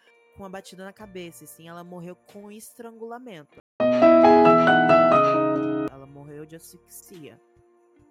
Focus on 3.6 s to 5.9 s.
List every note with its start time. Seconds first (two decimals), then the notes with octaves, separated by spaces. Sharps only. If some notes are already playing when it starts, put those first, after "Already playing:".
3.80 B2 D#5
4.02 B2 E4 E5
4.23 B2 G#4 G#5
4.45 E3 E5 E6
4.67 D#4 F#5 F#6
4.89 E3 E5 E6
5.11 C#3 D#5 D#6
5.34 D#4
5.55 D#4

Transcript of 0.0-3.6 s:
com uma batida na cabeça, sim ela morreu com estrangulamento,